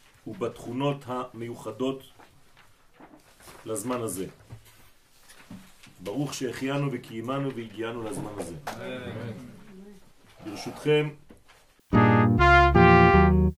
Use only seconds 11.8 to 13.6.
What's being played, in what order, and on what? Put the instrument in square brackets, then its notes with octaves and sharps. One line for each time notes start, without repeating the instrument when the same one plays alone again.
[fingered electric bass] G2 A#2 [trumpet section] D4 D#4 G#4
[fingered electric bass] C#2 [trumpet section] F4
[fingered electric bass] E2 A#2 F3 [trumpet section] F4 G4
[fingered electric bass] D#2 F#3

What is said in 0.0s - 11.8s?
ובתכונות המיוחדות לזמן הזה. ברוך שהחיינו וקיימנו והגיענו לזמן הזה. ברשותכם,